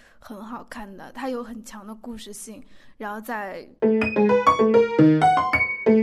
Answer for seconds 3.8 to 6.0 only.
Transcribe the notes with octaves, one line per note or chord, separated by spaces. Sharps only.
A3
D#7
G#3
B4
C#6
A3
A#4
D#3
F#5
C6
C#7
A3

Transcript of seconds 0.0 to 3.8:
很好看的。它有很强的故事性，然后在。